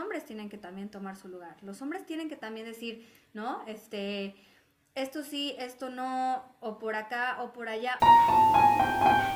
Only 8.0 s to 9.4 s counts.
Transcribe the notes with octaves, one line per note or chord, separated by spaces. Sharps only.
A#5
A5
G#5
G5
G#5
G5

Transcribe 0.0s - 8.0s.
hombres tienen que también tomar su lugar. Los hombres tienen que también decir, ¿no? Este, esto sí, esto no, o por acá o por allá,